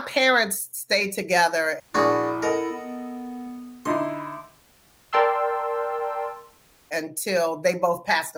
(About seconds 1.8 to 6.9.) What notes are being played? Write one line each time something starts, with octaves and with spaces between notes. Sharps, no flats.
A#1 D4 E4 F#4 G#4 C#6
A4 A#4 D#5 F#5
B3
D3 D#4 E4 C6
A#4 D5 G5 A5 C6 E6